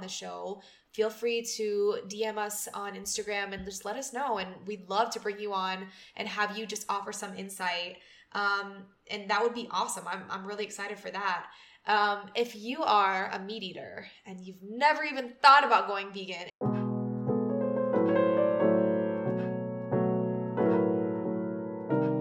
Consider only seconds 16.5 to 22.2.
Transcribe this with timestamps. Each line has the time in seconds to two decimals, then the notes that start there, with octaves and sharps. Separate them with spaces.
16.61 B2 G#3 B3
17.27 B2 G#3 B3 A4
17.49 C#5
17.61 C5
17.76 C5
17.93 A2 F#3 A3 B4
18.09 C#5
18.15 C5
18.37 D5
18.60 A2 F#3 A3 C#5
19.26 B2 F#3 A3
19.91 B2 F#3 A3
20.57 A2 F#3 A3 B4
20.66 A#4
20.73 B4
21.24 A2 F#3 A3
21.89 C3 D#3 G3 A#4